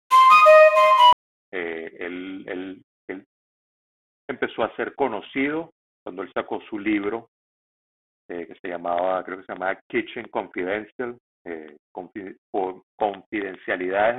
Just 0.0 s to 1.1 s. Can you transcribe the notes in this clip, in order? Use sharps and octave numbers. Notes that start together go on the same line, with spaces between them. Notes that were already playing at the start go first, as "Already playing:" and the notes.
C6
D#6
D#5
C6
B5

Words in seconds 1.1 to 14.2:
Eh, él, él, él empezó a ser conocido cuando él sacó su libro eh, que se llamaba, creo que se llamaba Kitchen Confidential, eh, confidencialidades